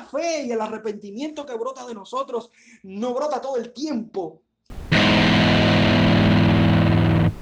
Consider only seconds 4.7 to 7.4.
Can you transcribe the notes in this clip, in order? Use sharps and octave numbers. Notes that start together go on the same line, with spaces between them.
E2 G#2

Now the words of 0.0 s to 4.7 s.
fe y el arrepentimiento que brota de nosotros no brota todo el tiempo,